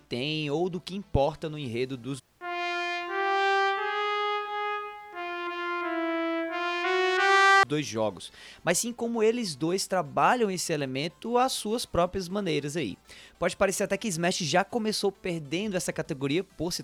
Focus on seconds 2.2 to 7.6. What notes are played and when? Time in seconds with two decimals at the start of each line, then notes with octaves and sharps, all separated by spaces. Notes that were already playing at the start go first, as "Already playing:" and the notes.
2.43 F4
3.11 G4
3.79 G#4
4.46 G#4
5.14 F4
5.48 F4
5.83 E4
6.50 F4
6.84 F#4
7.18 G4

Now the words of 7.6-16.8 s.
dois jogos, mas sim como eles dois trabalham esse elemento às suas próprias maneiras aí. Pode parecer até que Smash já começou perdendo essa categoria por se